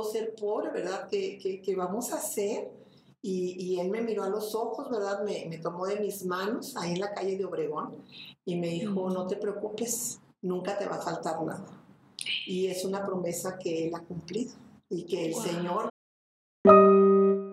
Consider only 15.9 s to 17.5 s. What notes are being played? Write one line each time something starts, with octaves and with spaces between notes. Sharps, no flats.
G3 D#5 D#6